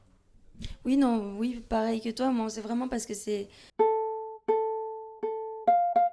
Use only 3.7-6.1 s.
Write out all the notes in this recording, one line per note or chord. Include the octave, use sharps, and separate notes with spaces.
A4
A4
A4
F5
F5